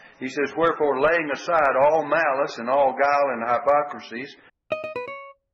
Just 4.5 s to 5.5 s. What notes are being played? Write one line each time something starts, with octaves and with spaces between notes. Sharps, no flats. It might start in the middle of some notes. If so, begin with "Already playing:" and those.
D#5
D#5
B4
C#5